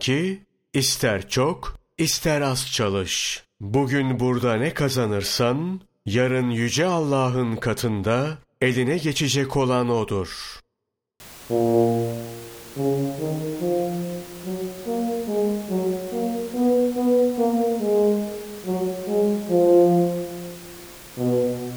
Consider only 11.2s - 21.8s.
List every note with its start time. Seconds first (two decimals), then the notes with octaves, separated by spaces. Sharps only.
11.50 A#2
12.76 C#3
13.19 D#3
13.60 F3
14.45 F#3
14.87 A#3
15.28 G#3
15.70 F#3
16.12 A#3
16.55 B3
16.96 B3
17.38 A#3
17.80 G#3
18.65 F#3
19.07 G#3
19.50 F3
21.17 B2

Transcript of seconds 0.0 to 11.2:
ki ister çok ister az çalış. Bugün burada ne kazanırsan yarın yüce Allah'ın katında eline geçecek olan odur.